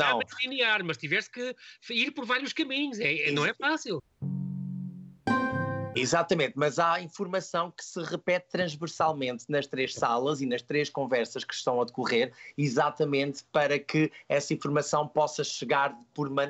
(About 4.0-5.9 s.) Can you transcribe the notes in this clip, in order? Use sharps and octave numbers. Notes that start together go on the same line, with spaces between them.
C#3 F#3
B3 C4 G5
G#2 C#3 E3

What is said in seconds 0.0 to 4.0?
não. linear, mas tiveste que ir por vários caminhos, é, é, não é fácil.